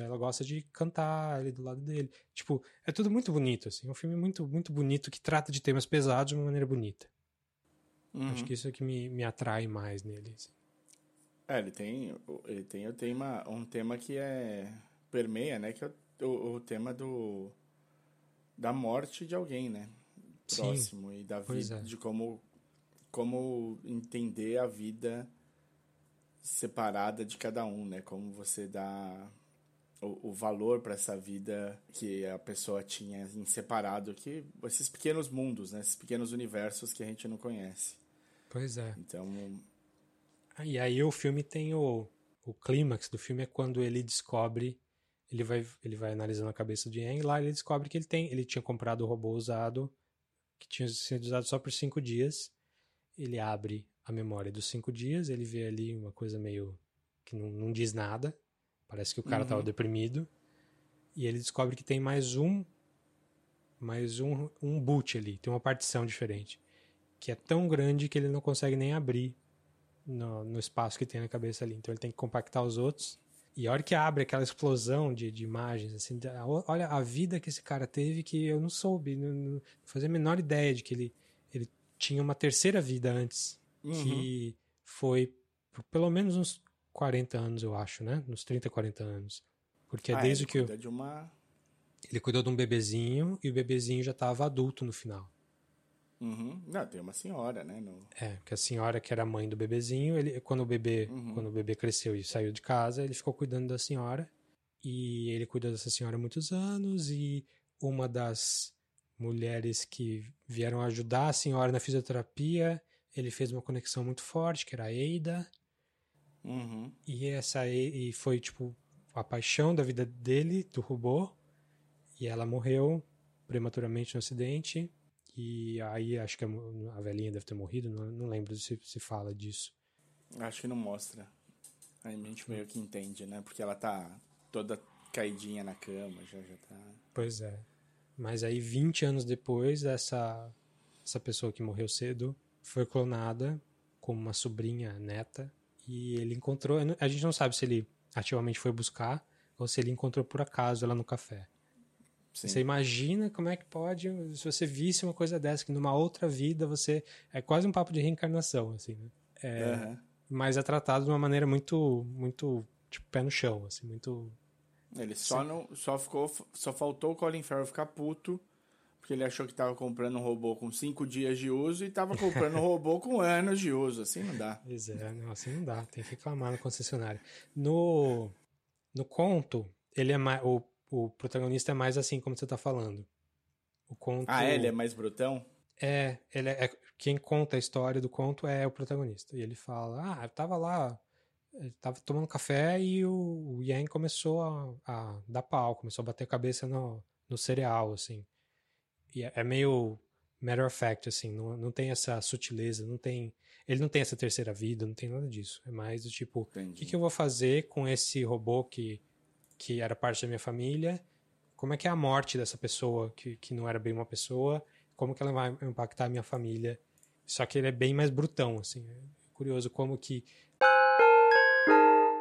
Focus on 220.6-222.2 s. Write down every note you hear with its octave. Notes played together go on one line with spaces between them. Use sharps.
C5 G#5 E6 F#6
A#4 A5
C5 G#6
D#4 G#4 A#4 A5